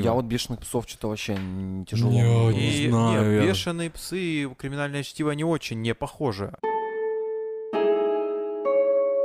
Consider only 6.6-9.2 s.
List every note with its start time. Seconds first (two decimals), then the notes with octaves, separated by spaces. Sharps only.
6.63 A4
7.73 D#4 E4 G#4
8.65 C#5